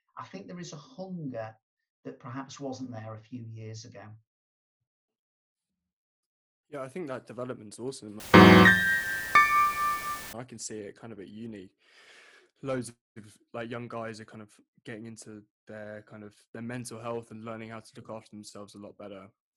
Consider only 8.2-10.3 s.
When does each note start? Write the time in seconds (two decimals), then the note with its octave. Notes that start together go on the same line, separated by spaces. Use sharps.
8.33 E2 G#2 E3 F#3
8.65 G6 A6 A#6
9.35 D6 A6 C#7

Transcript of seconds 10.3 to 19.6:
I can see it kind of at uni. Loads of like young guys are kind of getting into their kind of their mental health and learning how to look after themselves a lot better.